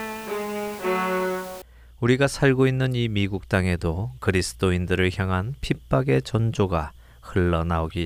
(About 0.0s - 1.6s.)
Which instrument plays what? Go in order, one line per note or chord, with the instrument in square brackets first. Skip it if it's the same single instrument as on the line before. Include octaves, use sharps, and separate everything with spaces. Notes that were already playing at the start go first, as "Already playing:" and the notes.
Already playing: [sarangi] A3
[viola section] G#3
[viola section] F#3 [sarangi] A3